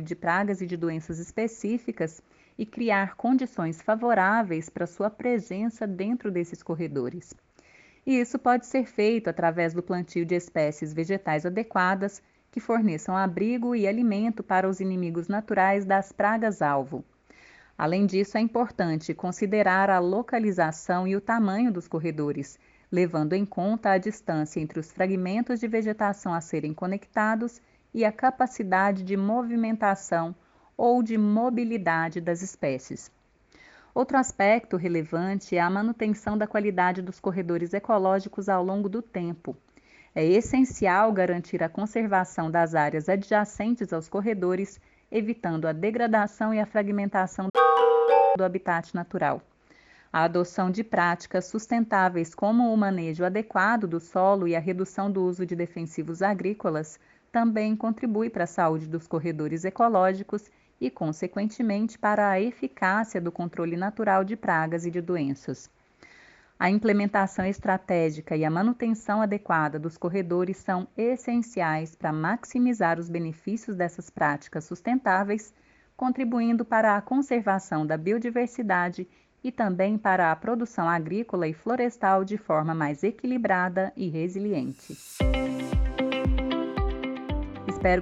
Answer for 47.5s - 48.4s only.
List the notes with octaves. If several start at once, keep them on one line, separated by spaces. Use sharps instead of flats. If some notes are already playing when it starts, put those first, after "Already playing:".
A#4 B4 G5 C#6 D#6 G6
A#4 B4 B5
B4 C#5 G5 A5